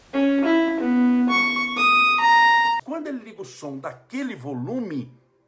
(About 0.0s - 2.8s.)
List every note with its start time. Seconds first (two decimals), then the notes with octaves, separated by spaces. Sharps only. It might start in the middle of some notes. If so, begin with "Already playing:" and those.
0.13 C#4
0.45 E4
0.80 B3
1.29 C#6
1.76 D#6
2.20 A#5